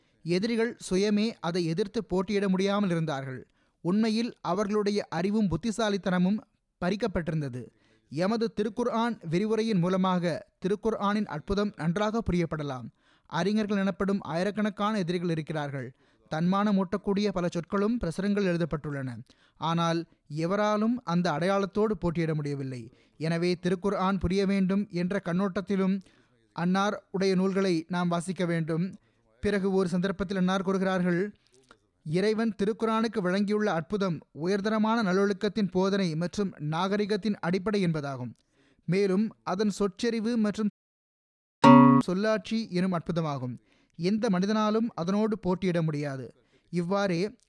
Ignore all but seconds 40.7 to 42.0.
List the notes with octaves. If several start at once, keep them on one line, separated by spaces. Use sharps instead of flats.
C#3 B3 A#5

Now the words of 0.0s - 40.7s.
எதிரிகள் சுயமே அதை எதிர்த்து போட்டியிட முடியாமல் இருந்தார்கள். உண்மையில் அவர்களுடைய அறிவும் புத்திசாலித்தனமும் பறிக்கப்பட்டிருந்தது. எமது திருக்குர்ஆன் விரிவுரையின் மூலமாக திருக்குர்ஆனின் அற்புதம் நன்றாக புரியப்படலாம். அறிஞர்கள் எனப்படும் ஆயிரக்கணக்கான எதிரிகள் இருக்கிறார்கள். தன்மானம் ஊட்டக்கூடிய பல சொற்களும் பிரசுரங்கள் எழுதப்பட்டுள்ளன. ஆனால் எவராலும் அந்த அடையாளத்தோடு போட்டியிட முடியவில்லை. எனவே திருக்குர் ஆன் புரிய வேண்டும் என்ற கண்ணோட்டத்திலும் அன்னார் உடைய நூல்களை நாம் வாசிக்க வேண்டும். பிறகு ஒரு சந்தர்ப்பத்தில் அன்னார் கூறுகிறார்கள் இறைவன் திருக்குறானுக்கு வழங்கியுள்ள அற்புதம் உயர்தரமான நல்லொழுக்கத்தின் போதனை மற்றும் நாகரிகத்தின் அடிப்படை என்பதாகும். மேலும் அதன் சொற்செறிவு மற்றும்